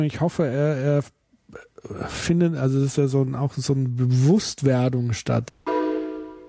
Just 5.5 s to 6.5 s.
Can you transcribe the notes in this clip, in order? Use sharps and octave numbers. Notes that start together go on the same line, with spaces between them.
D#4 F#4 A4 B4 E5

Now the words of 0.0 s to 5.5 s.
Und ich hoffe, er, er findet, also das ist ja so ein, auch so eine Bewusstwerdung statt.